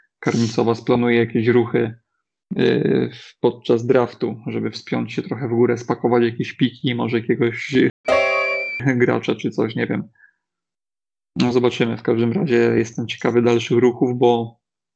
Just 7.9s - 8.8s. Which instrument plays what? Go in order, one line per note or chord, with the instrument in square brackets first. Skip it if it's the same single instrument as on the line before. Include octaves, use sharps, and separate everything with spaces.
[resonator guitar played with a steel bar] G4 C5 E5 [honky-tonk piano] C#5 D#5 [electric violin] D7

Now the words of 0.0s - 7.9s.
Karnicowa splanuje jakieś ruchy podczas draftu, żeby wspiąć się trochę w górę, spakować jakieś piki, może jakiegoś